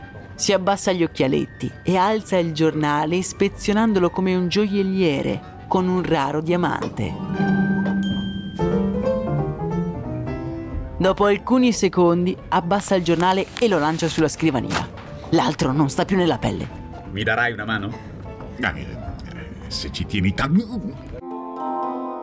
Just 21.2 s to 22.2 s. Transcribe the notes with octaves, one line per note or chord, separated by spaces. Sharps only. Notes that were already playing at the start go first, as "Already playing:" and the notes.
Already playing: F3 C4
A3
C4 D#4
B3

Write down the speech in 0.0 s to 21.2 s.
Si abbassa gli occhialetti e alza il giornale ispezionandolo come un gioielliere con un raro diamante. Dopo alcuni secondi abbassa il giornale e lo lancia sulla scrivania. l'altro non sta più nella pelle. Mi darai una mano? Eh, se ci tieni tanto...